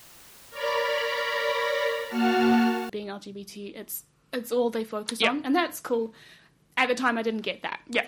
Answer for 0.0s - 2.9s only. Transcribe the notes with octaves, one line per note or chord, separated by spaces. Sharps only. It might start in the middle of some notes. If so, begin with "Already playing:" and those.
A#4 C#5 D5 A#5 B5
A#3 F#4 F#5 A5 F6